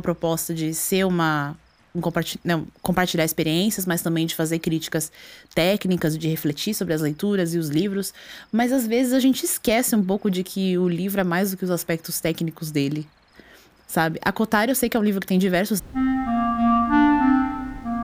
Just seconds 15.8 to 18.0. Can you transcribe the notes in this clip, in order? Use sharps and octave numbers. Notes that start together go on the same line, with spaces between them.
C4
A#3
A#3
D4
C4
A#3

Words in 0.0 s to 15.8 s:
proposta de ser uma um não, compartilhar experiências, mas também de fazer críticas técnicas, de refletir sobre as leituras e os livros. Mas às vezes a gente esquece um pouco de que o livro é mais do que os aspectos técnicos dele. Sabe? A Kotari eu sei que é um livro que tem diversos